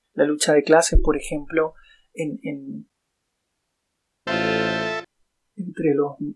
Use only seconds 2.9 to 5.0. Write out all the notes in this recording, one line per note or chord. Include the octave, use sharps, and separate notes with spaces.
A1 F4 A4 C5 E5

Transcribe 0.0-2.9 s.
La lucha de clases, por ejemplo, en,